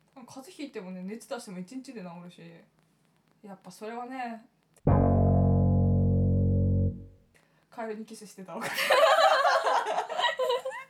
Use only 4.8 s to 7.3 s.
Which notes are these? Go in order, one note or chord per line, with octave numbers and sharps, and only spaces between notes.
F#1 F#2 C#3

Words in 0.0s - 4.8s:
風邪ひいてもね熱出しても1日で治るし。やっぱそれはね